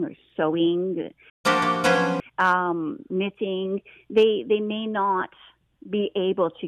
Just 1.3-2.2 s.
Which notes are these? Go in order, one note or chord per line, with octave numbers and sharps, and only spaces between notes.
F3 A#3 D4 F#4 G4
A#3
F3 F#3 B3 C#4 G#4 C5